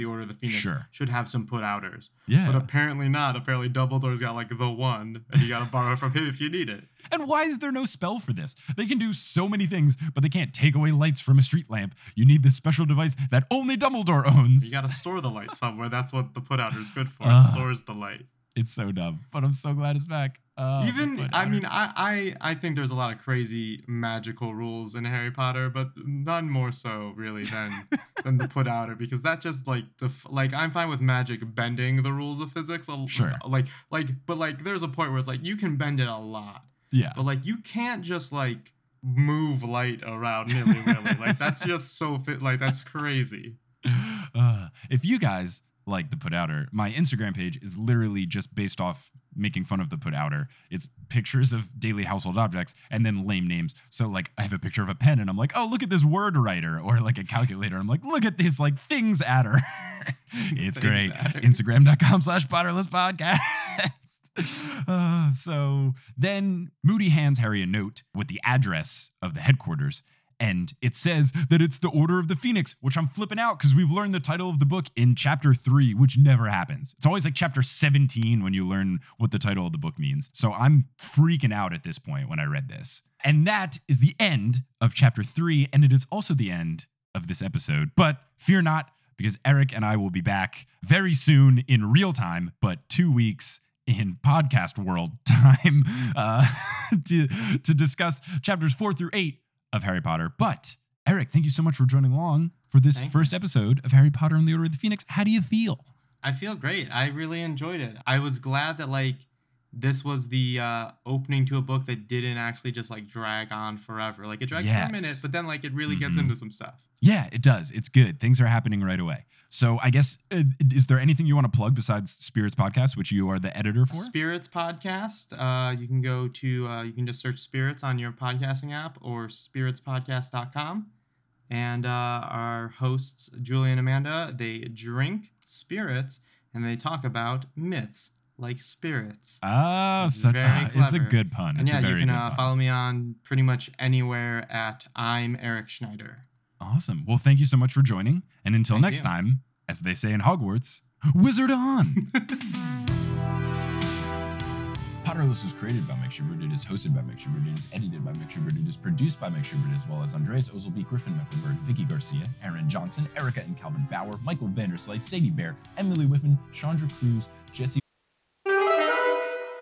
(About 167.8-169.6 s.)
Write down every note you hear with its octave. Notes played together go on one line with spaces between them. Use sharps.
G4
G#4
E5
D#4
B4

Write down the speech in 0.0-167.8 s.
the Order of the Phoenix Sure. should have some put outers. Yeah. But apparently not. Apparently Dumbledore's got like the one and you gotta borrow it from him if you need it. And why is there no spell for this? They can do so many things, but they can't take away lights from a street lamp. You need this special device that only Dumbledore owns. You gotta store the light somewhere. That's what the put outer is good for. Ah. it stores the light. It's so dumb, but I'm so glad it's back. The Even I mean I, I I think there's a lot of crazy magical rules in Harry Potter, but none more so really than than the put outer because that just like def- like I'm fine with magic bending the rules of physics. a- Sure. Like like but like there's a point where it's like you can bend it a lot, yeah, but like you can't just like move light around nilly willy. like that's just so fit. Like that's crazy. Uh, if you guys like the put outer, my Instagram page is literally just based off making fun of the put outer. It's pictures of daily household objects and then lame names. So like I have a picture of a pen and I'm like, oh look at this word writer or like a calculator. I'm like, look at this like things adder. it's Things great. Instagram.com slash Potterless podcast. Uh, so then Moody hands Harry a note with the address of the headquarters. And it says that it's the Order of the Phoenix, which I'm flipping out because we've learned the title of the book in chapter three, which never happens. It's always like chapter 17 when you learn what the title of the book means. So I'm freaking out at this point when I read this. And that is the end of chapter three. And it is also the end of this episode. But fear not, because Eric and I will be back very soon in real time, but two weeks in podcast world time uh, to, to discuss chapters four through eight of Harry Potter. But Eric, thank you so much for joining along for this Thank first episode of Harry Potter and the Order of the Phoenix. How do you feel? I feel great. I really enjoyed it. I was glad that like this was the uh, opening to a book that didn't actually just like drag on forever. Like it drags for Yes. a minute, but then like it really gets Mhm. into some stuff. Yeah, it does. It's good. Things are happening right away. So I guess, uh, is there anything you want to plug besides Spirits Podcast, which you are the editor for? Spirits podcast. Uh, you can go to uh, you can just search Spirits on your podcasting app or spiritspodcast.com. And uh, our hosts Julie and Amanda they drink spirits and they talk about myths like spirits. Ah, It's so, ah, it's a good pun. And It's yeah, a very you can good uh, pun. follow me on pretty much anywhere at I'm Eric Schneider. Awesome. Well, thank you so much for joining. And until Thank next you. time, as they say in Hogwarts, wizard on. Potterless was created by Mike Schubert. It is hosted by Mike Schubert. It is edited by Mike Schubert. It is produced by Mike Schubert, as well as Andreas Ozelby, Griffin Mecklenburg, Vicky Garcia, Aaron Johnson, Erica and Calvin Bauer, Michael Vanderslice, Sadie Bear, Emily Whiffen, Chandra Cruz, Jesse